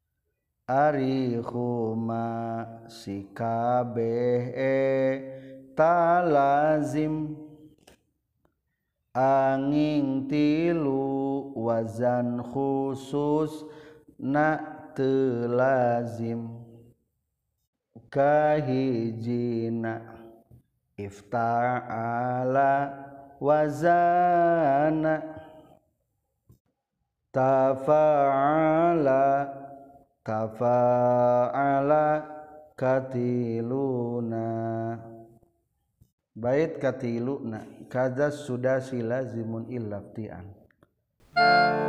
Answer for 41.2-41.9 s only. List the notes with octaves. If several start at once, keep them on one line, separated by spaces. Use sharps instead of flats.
D3 F3 A3 F5